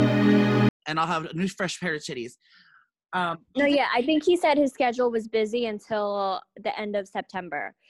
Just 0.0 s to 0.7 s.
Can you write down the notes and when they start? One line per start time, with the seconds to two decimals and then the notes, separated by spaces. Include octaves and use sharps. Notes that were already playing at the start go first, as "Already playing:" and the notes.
Already playing: B2 G#3 D4 D#5
0.17 G#4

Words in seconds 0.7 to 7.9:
and I'll have a new fresh pair of titties. Um, No, yeah, I think he said his schedule was busy until the end of September.